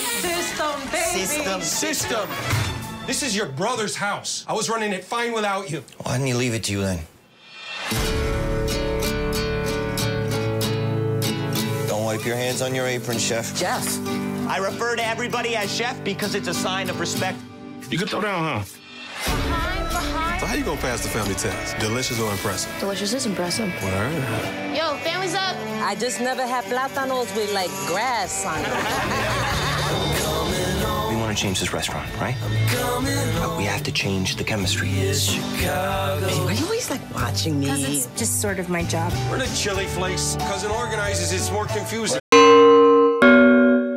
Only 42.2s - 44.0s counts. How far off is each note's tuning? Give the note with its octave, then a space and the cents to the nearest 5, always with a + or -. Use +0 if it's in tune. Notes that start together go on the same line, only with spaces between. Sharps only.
C#4 +30 A#4 +0 C6 +0
B3 +0 F#4 +30 C#5 +40